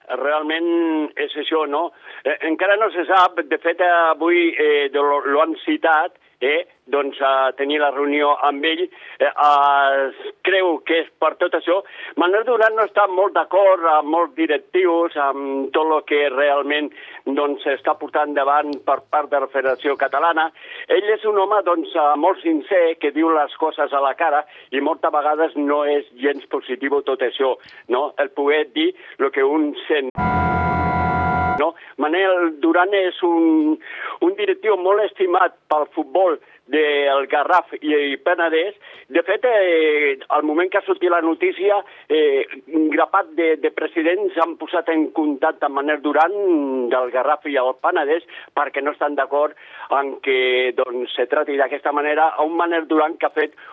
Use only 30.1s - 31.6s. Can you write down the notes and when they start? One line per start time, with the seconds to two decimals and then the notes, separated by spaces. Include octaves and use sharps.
30.18 F1 E2 G#3 F5 F#5 B5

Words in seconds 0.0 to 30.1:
realment és això, no? Eh, encara no se sap, de fet avui eh, lo han citat, eh, doncs a tenir la reunió amb ell, eh, es creu que és per tot això. Manuel Duran no està molt d'acord amb molts directius, amb tot el que realment doncs, portant davant per part de la Federació Catalana. Ell és un home doncs, eh, molt sincer, que diu les coses a la cara i moltes vegades no és gens positiu tot això, no? el poder dir el que un sent.